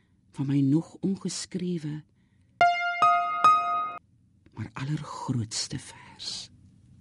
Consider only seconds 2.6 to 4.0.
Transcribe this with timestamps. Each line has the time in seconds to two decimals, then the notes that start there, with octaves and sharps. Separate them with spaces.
2.61 F5
3.02 D#6
3.44 D#6